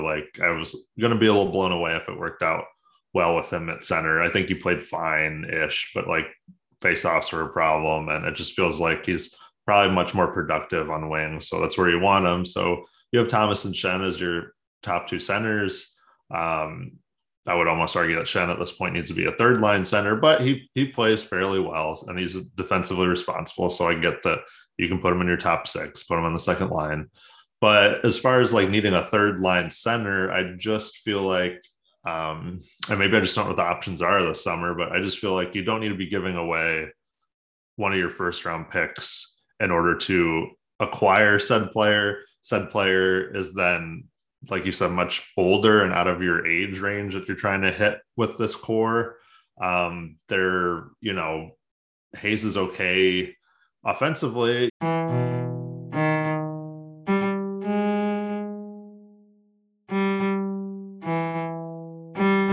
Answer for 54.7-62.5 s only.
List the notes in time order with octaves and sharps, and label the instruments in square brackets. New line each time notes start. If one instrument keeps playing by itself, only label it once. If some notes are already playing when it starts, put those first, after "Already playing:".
[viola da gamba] E3
B2
D#3
G3
G#3
G3
E3
G3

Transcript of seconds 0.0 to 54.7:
Like I was going to be a little blown away if it worked out well with him at center. I think he played fine ish, but like faceoffs were a problem. And it just feels like he's probably much more productive on wings. So that's where you want him. So you have Thomas and Schenn as your top two centers. Um, I would almost argue that Schenn at this point needs to be a third line center, but he he plays fairly well and he's defensively responsible. So I get that you can put him in your top six, put him on the second line. But as far as like needing a third line center, I just feel like um, and maybe I just don't know what the options are this summer, but I just feel like you don't need to be giving away one of your first round picks in order to acquire said player. Said player is then, like you said, much older and out of your age range that you're trying to hit with this core. Um, they're, you know, Hayes is okay offensively.